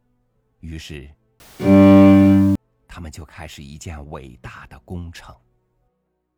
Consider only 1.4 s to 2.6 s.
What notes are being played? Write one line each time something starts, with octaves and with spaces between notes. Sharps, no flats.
G2 G3